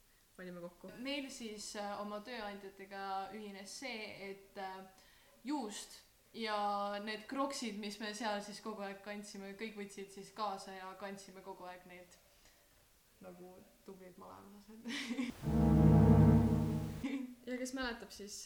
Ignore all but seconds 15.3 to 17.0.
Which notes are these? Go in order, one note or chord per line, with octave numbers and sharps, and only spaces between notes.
C#2 G#2 D#3 E3 A3 A#3